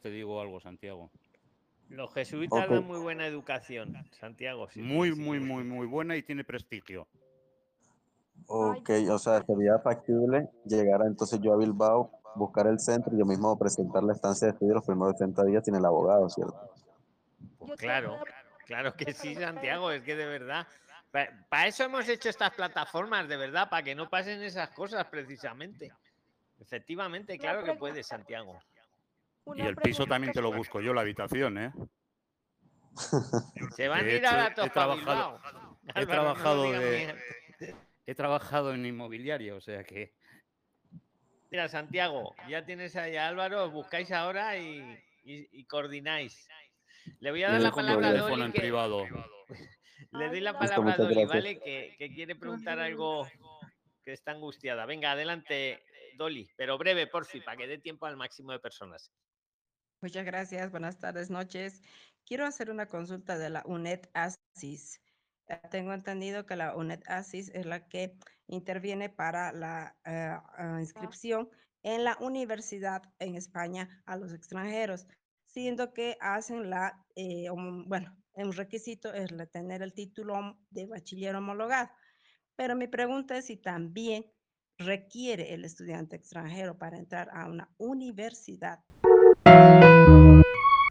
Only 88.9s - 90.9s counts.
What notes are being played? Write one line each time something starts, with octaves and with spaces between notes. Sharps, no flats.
F#4 A4 A#4
E3 F#3 E5 F5
B4
D#2 D#3 D#4
C#6